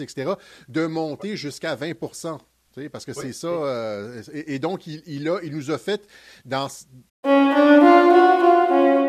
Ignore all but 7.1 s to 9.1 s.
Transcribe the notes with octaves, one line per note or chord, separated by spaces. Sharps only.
C#4
D4
F4
F#4
F4
C#4